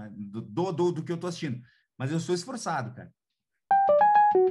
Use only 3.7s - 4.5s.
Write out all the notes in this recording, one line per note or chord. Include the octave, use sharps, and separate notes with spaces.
G5
D5
G#5
G#5
F#4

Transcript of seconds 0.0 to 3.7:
Do, do, do que eu tô assistindo. Mas eu sou esforçado, cara.